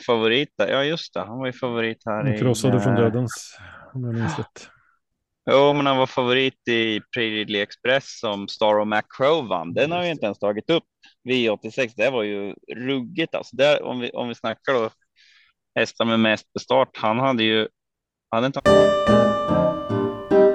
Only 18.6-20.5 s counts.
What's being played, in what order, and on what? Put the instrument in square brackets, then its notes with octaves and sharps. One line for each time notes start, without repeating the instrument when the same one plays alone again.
[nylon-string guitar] F2 D3 G#3 C4 G4 [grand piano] D5
[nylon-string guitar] A#2 G#3 C4 F4 G#4 [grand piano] D5
[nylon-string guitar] F2 D3 F3 C4 D#4
A#2 G3 D4 F4
G3 C4 D#4 G4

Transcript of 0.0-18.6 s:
favorit där. Ja, just det. Han var ju favorit här. Han krossade i, från eh, dödens, om jag minns rätt. Jo, men han var favorit i Prairie Express som Star och McCrow vann. Den har vi inte ens tagit upp. V86, det var ju ruggigt alltså. Där, om, vi, om vi snackar då hästar med mest bestart. Han hade ju, hade inte